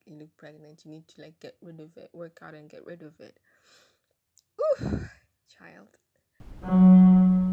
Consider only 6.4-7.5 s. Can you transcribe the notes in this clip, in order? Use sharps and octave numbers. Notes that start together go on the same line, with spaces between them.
F#3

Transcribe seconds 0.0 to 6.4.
You look pregnant. You need to like get rid of it work out and get rid of it. Ooh, child.